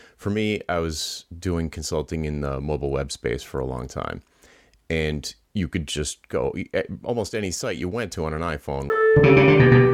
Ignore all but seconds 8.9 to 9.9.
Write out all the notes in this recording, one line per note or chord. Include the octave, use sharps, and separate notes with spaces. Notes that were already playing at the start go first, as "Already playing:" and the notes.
Already playing: A4
D3
C#3 G4
C#3
D3
B2
B2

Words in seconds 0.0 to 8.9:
for me, I was doing consulting in the mobile web space for a long time, and you could just go almost any site you went to on an iPhone